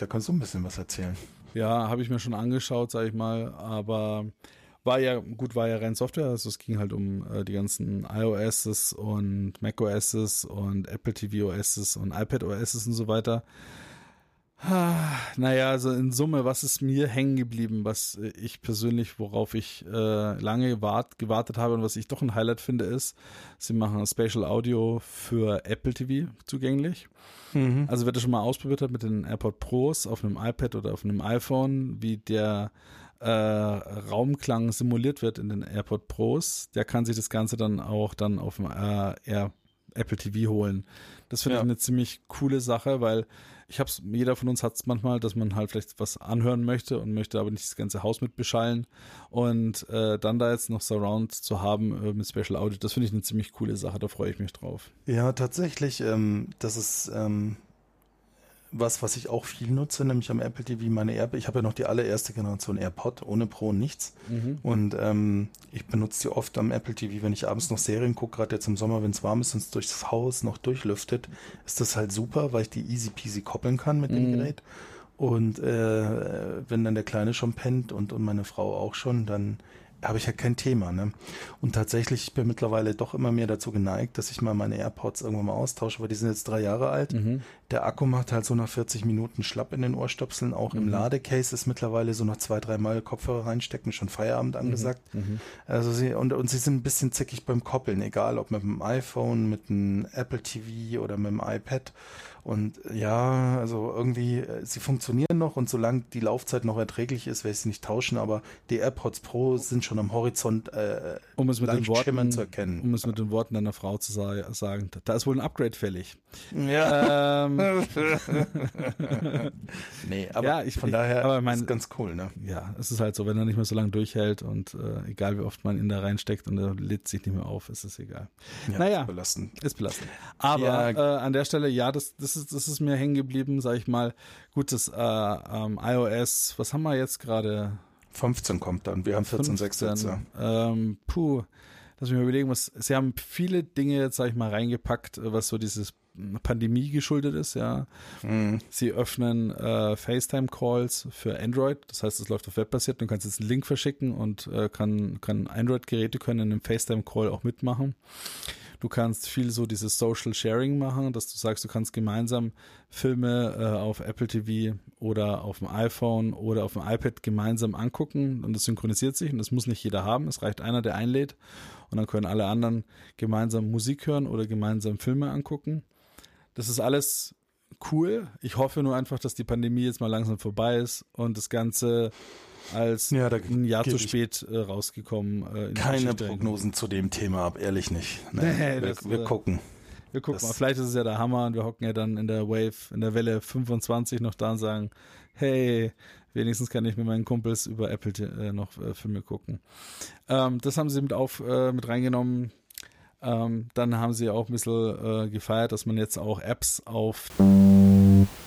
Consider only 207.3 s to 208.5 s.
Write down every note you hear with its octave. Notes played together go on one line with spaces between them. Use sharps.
G2